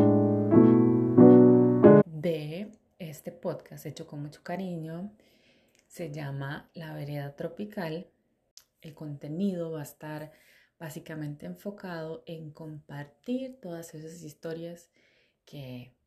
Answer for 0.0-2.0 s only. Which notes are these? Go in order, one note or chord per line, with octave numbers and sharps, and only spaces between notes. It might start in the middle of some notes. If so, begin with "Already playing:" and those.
Already playing: A2 G#3 D4
B2 A3 E4
B2 F#3 B3 D4
D3 G#3 D4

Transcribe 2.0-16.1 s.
de este podcast hecho con mucho cariño. Se llama La Vereda Tropical. El contenido va a estar básicamente enfocado en compartir todas esas historias que